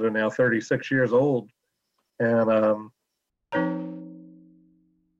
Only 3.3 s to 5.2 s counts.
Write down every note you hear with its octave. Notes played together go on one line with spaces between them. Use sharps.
F3 C4 D#4 B4 C#5 A#5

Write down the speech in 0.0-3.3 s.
are now 36 years old, and um,